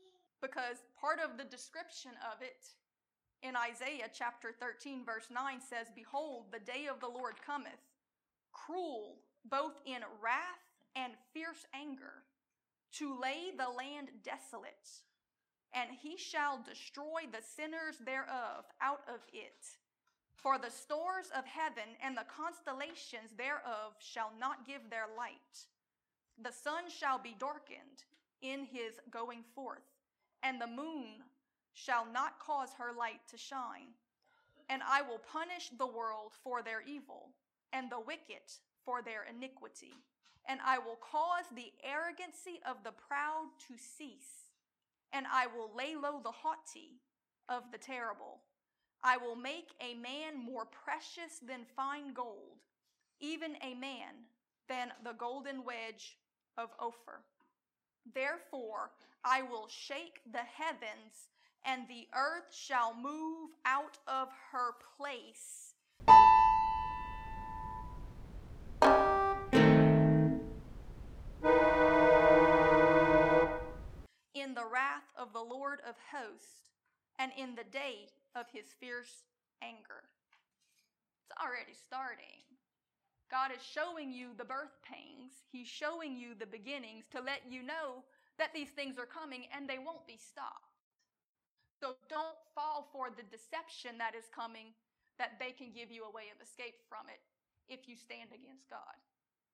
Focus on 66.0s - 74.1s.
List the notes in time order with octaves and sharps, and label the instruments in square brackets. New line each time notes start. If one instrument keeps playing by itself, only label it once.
[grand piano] A5 B5
[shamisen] G3 C#4 D#4 [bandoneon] G4
[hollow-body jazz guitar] D#3 A3 C4
[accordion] D#3 E3 D#4 B4